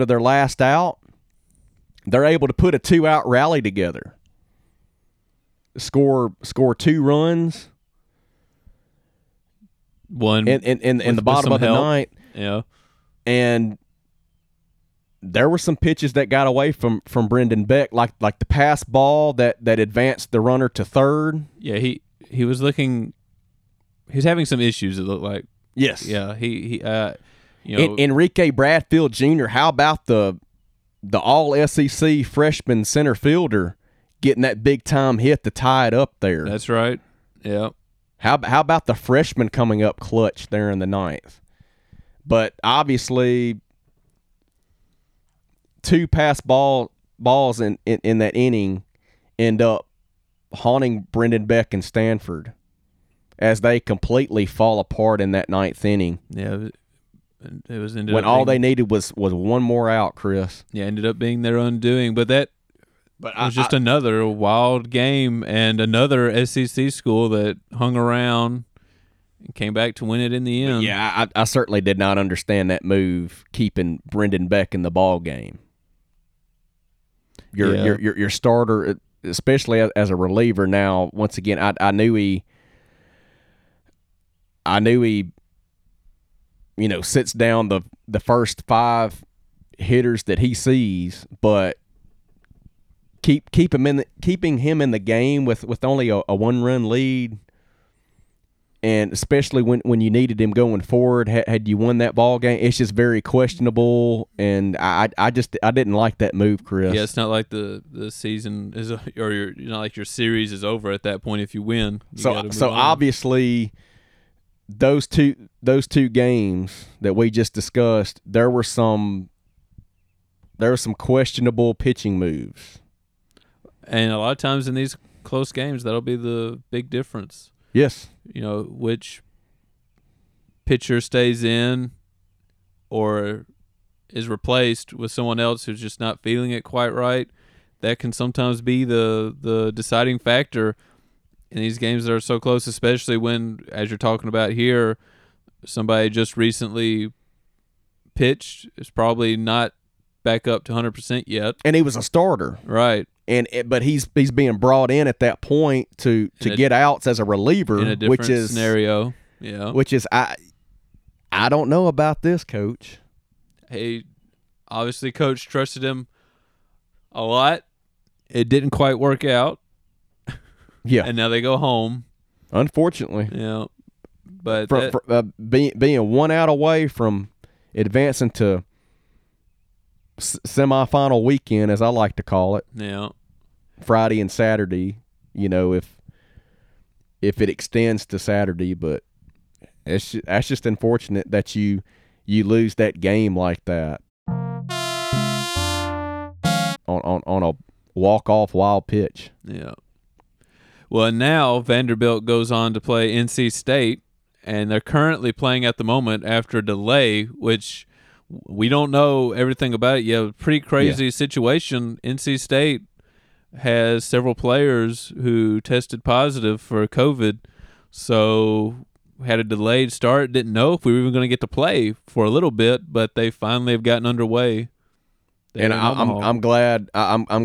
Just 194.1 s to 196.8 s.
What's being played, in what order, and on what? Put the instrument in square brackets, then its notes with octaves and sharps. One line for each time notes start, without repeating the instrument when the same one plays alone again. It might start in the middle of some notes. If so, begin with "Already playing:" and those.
[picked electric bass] C3 F3 [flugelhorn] A#3
[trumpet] F4 [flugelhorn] E5
[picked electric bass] C3 G#3
[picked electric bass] F2 [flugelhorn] D4
[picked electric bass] D#3 F3 G#3 [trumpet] C#4 [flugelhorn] F5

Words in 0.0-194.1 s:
to their last out. They're able to put a two out rally together. Score score two runs one. in in, in, in With- the bottom of the help. ninth. yeah, and there were some pitches that got away from from Brendan Beck, like like the pass ball that that advanced the runner to third. yeah. He he was looking. He's having some issues. It looked like. Yes, Yeah, he he. Uh, you know, En- Enrique Bradfield Jr. How about the the All SEC freshman center fielder getting that big time hit to tie it up there? that's right. Yeah, How how about the freshman coming up clutch there in the ninth? But obviously, two pass ball balls in, in, in that inning end up haunting Brendan Beck and Stanford as they completely fall apart in that ninth inning yeah. It, was when all being- they needed was was one more out, Chris. yeah ended up being their undoing. But that But It was just another wild game and another SEC school that hung around and came back to win it in the end. yeah, I, I certainly did not understand that move keeping Brendan Beck in the ball game. Your Yeah. your, your your starter, especially as, as a reliever. Now, once again, I I knew he, I knew he, you know, sits down the the first five hitters that he sees, but keep keep him in the, keeping him in the game with with only a, a one run lead and especially when, when you needed him going forward, had, had you won that ball game, it's just very questionable. And I, I just I didn't like that move, Chris. Yeah, it's not like the, the season is, or your not like your series is over at that point if you win. You so so on. obviously those two those two games that we just discussed, there were some there were some questionable pitching moves. And a lot of times in these close games, that'll be the big difference. Yes. You know, which pitcher stays in or is replaced with someone else who's just not feeling it quite right. That can sometimes be the the deciding factor in these games that are so close, especially when, as you're talking about here, somebody just recently pitched is probably not back up to 100% yet. and he was a starter. Right. And it, but he's he's being brought in at that point to to a- get outs as a reliever, In a different which is scenario. Yeah. which is I I don't know about this coach. hey, obviously, coach trusted him a lot. It didn't quite work out, Yeah, and now they go home. unfortunately, Yeah. But for, that- uh, being being one out away from advancing to s- semifinal weekend, as I like to call it, yeah. Friday and Saturday. You know, if if it extends to Saturday, but it's ju- that's just unfortunate that you you lose that game like that